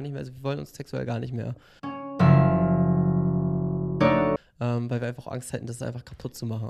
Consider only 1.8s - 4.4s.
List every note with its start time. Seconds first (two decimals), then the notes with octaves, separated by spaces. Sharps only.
1.83 C#4
2.19 F#1 F3 E5 F5
4.00 A3 D4 D#4 F#4 C#5 D5